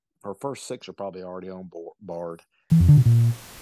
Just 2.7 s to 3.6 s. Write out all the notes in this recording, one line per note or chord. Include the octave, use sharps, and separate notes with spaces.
E3
F2
D3
B2
A#2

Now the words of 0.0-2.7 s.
her first six are probably already on Bard,